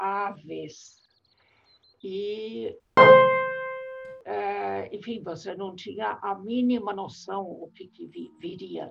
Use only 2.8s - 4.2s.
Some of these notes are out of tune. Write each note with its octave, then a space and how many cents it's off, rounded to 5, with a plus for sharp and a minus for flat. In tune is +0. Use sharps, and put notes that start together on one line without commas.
C5 -5 C6 +0